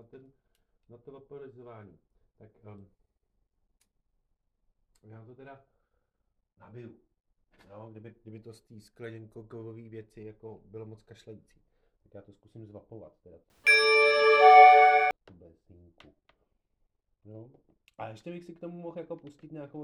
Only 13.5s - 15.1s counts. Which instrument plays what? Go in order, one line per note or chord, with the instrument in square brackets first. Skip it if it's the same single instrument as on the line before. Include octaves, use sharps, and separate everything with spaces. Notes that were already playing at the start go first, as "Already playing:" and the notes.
[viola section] A4 D5 [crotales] G#6 D7
[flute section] F#5